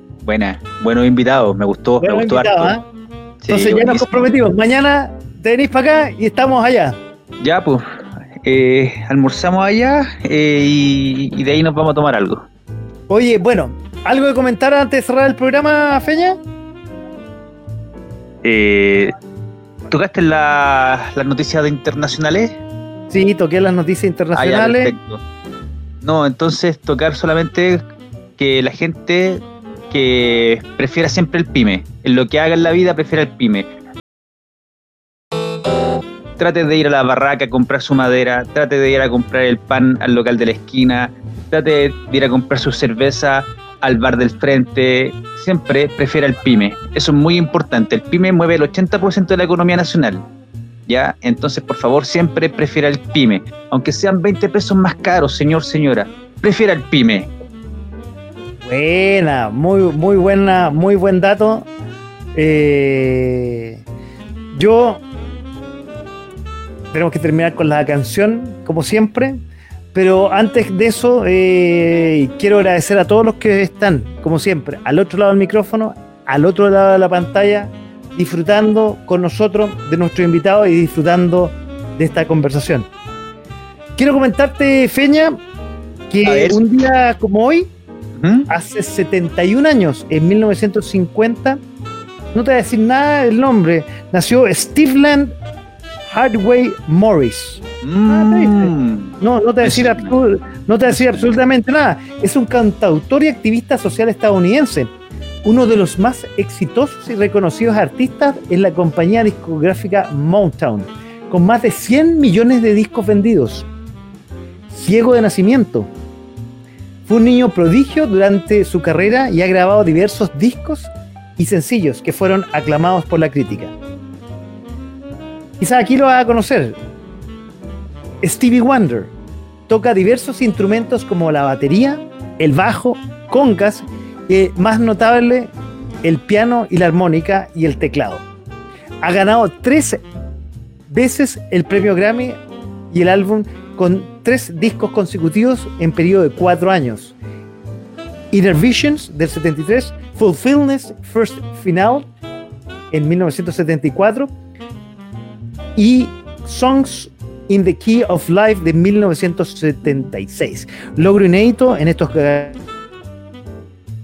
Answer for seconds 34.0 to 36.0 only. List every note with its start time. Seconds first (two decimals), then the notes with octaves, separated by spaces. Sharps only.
35.32 E3 A3
35.64 E2 B2 G3 C4